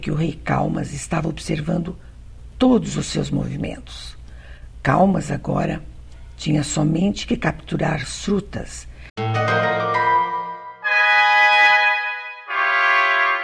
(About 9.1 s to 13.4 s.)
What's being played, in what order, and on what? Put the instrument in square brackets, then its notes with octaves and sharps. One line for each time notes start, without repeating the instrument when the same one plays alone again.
[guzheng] A2
D5 D#5 F#5
[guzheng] F3 A#4 [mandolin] C5
[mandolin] A#5
D6
C5 B5
[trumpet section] B4 D#5 G#5
E4 F4 G4 C#5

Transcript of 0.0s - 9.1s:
que o rei Calmas estava observando todos os seus movimentos. Calmas agora tinha somente que capturar Srutas